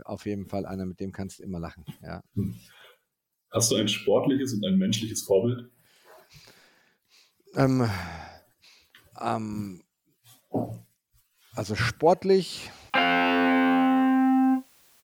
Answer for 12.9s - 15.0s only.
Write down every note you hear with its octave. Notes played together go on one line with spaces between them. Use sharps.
C4 F5